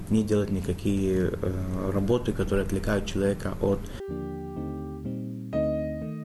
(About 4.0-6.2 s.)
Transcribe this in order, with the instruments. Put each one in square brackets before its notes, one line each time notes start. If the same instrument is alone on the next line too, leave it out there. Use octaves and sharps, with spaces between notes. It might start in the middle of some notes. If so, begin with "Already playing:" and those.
Already playing: [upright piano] G4
[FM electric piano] D#2 D3 F3 A#3 D4
D#2 D3 A3 C4 D#4
A#2 G3 C4 D#4
[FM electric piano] D2 D3 A3 C4 D#4 [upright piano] D#5
[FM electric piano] D#3 A3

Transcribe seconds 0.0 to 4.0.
не делать никакие э, работы, которые отвлекают человека от